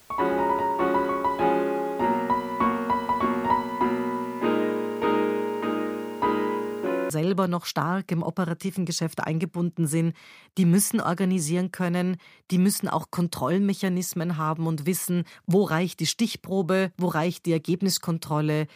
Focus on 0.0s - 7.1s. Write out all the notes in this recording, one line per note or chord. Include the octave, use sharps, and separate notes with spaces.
C#6
F3 G#3 C#4 F#4 B5
G#5
A#5
B5
A#5
F3 G#3 C#4 F#4 C#6
B5
C#6
B5
F3 G#3 C#4 F#4 G#5
B2 F#3 A#3 A#5
B5
B2 F#3 A#3 C#6
B5
B5
B2 F#3 A#3 C#6
A#5
B5
B2 F#3 A#3 B5
A#2 G#3 D#4 A#4
A#2 G#3 D#4 A#4 A#5
A#2 G#3 D#4 A#4
A#2 G#3 D#4 A#4 B5
F#3 C#4 F4 B4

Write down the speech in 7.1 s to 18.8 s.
selber noch stark im operativen Geschäft eingebunden sind. Die müssen organisieren können, die müssen auch Kontrollmechanismen haben und wissen, wo reicht die Stichprobe, wo reicht die Ergebniskontrolle,